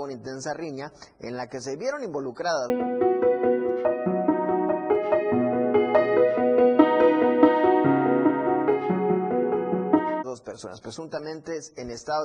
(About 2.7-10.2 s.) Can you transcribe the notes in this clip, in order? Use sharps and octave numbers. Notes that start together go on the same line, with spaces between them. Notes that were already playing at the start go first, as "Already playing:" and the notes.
Already playing: B3 B4
B3
F#4
B4
B3
F#4
D#5
F#3
D#4
F#4
D#5
G#4
D#5
B2
B3
G#4
D#5
B4
B3
B3
D#4
B4
B3
D#4
F#4
C#3
B3
D#4
F#4
G#4
F#3
F#3
B3
G#4
F#3
D#4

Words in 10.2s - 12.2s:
dos personas, presuntamente en estado